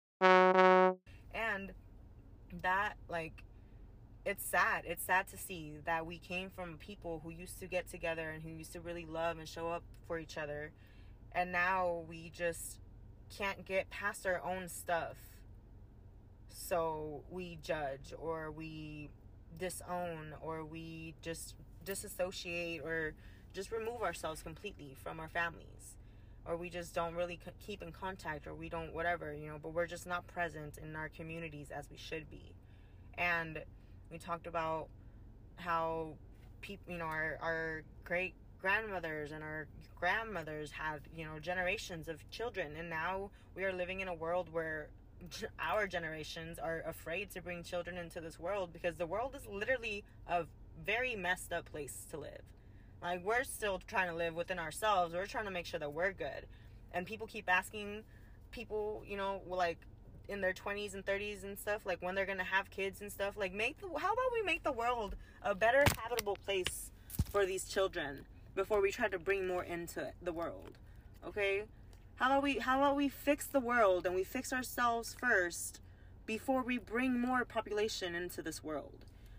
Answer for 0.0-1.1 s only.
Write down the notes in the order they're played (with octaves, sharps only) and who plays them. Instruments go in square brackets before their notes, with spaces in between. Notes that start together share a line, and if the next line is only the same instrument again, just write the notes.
[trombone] F#3
F#3